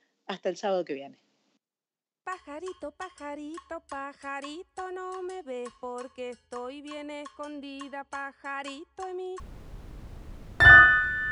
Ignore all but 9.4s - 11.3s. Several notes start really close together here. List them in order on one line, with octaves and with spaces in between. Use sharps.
A6 F#6 D#6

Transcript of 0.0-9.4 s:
hasta el sábado que viene. Pajarito, pajarito, pajarito, no me ves porque estoy bien escondida, pajarito en mi